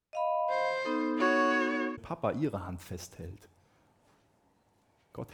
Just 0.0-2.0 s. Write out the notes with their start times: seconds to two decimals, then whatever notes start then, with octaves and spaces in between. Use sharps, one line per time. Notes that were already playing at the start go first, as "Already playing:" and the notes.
0.13 D#5 F5 B5
0.49 C5
0.85 B3 D#4 A4
1.18 F#4 C#5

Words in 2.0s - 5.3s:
Papa ihre Hand festhält. Gott